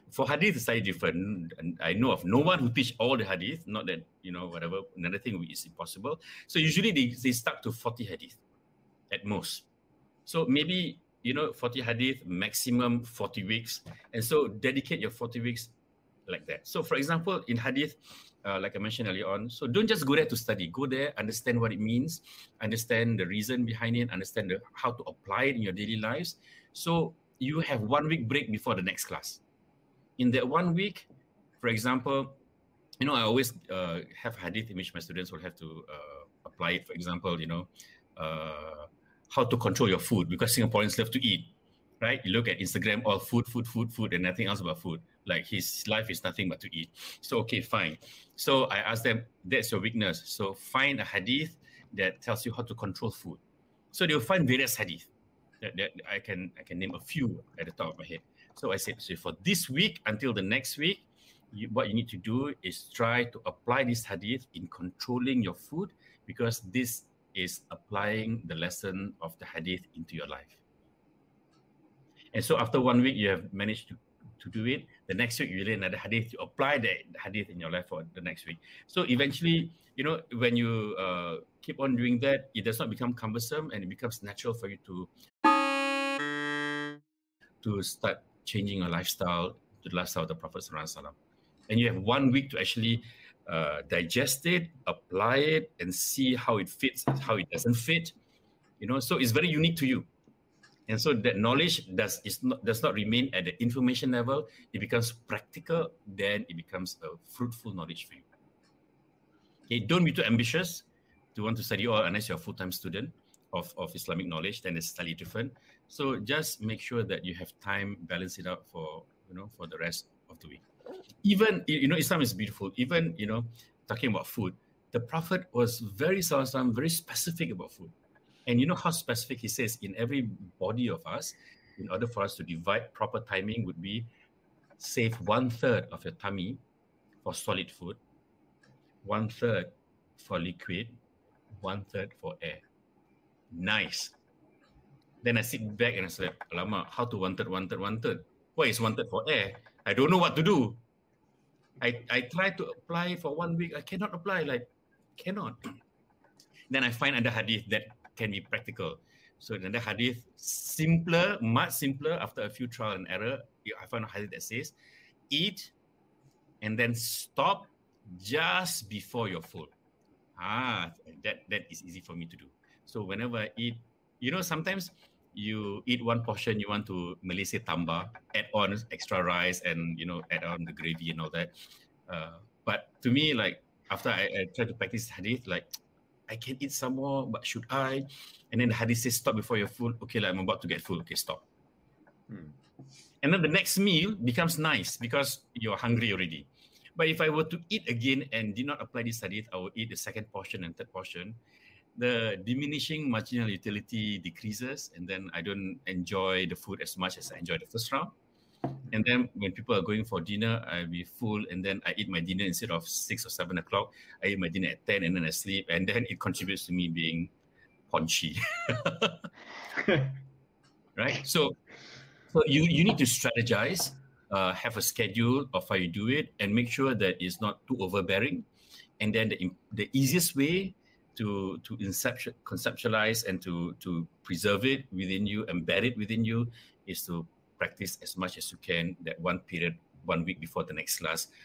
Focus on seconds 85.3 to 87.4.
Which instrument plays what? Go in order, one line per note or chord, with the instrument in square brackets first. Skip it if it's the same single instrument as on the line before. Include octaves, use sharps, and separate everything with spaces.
[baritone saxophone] C#4 [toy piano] D#4 D#6
[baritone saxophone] D3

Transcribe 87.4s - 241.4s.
to start changing your lifestyle to the lifestyle of the Prophet Sallallahu And you have one week to actually uh, digest it, apply it, and see how it fits, how it doesn't fit. You know, so it's very unique to you and so that knowledge does is not does not remain at the information level. It becomes practical then it becomes a fruitful knowledge for you. Okay don't be too ambitious to want to study all unless you're a full-time student of, of islamic knowledge then it's slightly different. So just make sure that you have time balance it out for you know for the rest of the week. Even you know islam is beautiful. Even you know talking about food the prophet was very very specific about food and you know how specific he says in every body of us, in order for us to divide proper timing would be save one third of your tummy for solid food, one third for liquid, one third for air. Nice. Then I sit back and I say, Lama, how to one third, one third, one third? What is one third for air? I don't know what to do. I, I try to apply for one week. I cannot apply. Like, cannot. Then I find another hadith that can be practical. So another hadith, simpler, much simpler after a few trial and error. I found a hadith that says, eat and then stop just before you're full. Ah, that, that is easy for me to do. So whenever I eat, you know, sometimes you eat one portion, you want to Malaysia tamba, add on extra rice and, you know, add on the gravy and all that. Uh, but to me, like, after I, I try to practice hadith, like, I can eat some more, but should I? And then the hadith says, stop before you're full. Okay, like, I'm about to get full. Okay, stop. Hmm. And then the next meal becomes nice because you're hungry already. But if I were to eat again and did not apply this hadith, I would eat the second portion and third portion the diminishing marginal utility decreases, and then I don't enjoy the food as much as I enjoy the first round. And then when people are going for dinner, I'll be full, and then I eat my dinner instead of six or seven o'clock. I eat my dinner at ten, and then I sleep, and then it contributes to me being paunchy. right? So, so you you need to strategize, uh, have a schedule of how you do it, and make sure that it's not too overbearing. And then the the easiest way to to inception, conceptualize and to to preserve it within you, embed it within you, is to practice as much as you can that one period, one week before the next class,